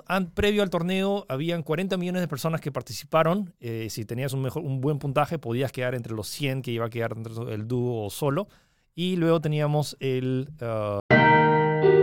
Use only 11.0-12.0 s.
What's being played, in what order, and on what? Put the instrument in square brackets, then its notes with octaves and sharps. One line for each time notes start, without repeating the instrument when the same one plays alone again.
[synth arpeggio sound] C3 G#3 A#3 [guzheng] D#3 G5 [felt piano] B6
[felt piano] F#4 A#4 [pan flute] G4